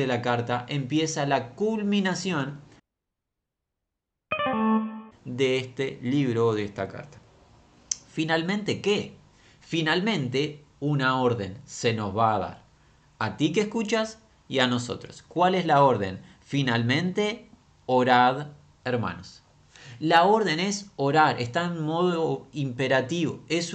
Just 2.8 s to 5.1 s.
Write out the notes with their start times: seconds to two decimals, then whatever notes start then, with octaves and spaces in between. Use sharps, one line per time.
4.32 D#5
4.39 D5
4.46 C4
4.53 A3